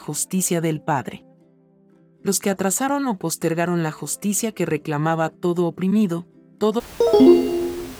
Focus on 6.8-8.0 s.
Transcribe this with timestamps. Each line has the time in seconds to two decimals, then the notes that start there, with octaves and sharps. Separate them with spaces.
7.00 A#4
7.07 E5
7.13 G#4
7.20 C4
7.26 F4